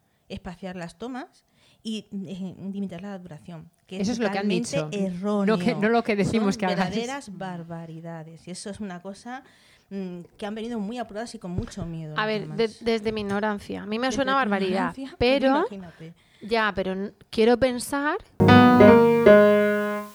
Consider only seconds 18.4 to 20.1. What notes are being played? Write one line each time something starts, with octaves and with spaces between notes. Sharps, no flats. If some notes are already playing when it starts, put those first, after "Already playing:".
Already playing: G#2 D#3 F#3 A#3
B3
G#3
A#3
G#3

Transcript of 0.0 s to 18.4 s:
espaciar las tomas y eh, limitar la duración. Que Eso es lo que han dicho. erróneo. No que- no lo que decimos Son que hagáis. verdaderas barbaridades. Y eso es una cosa mm, que han venido muy apuradas y con mucho miedo. A ver, de- desde mi ignorancia, a mí me Desde suena barbaridad, ignorancia, pero imagínate. ya, pero quiero pensar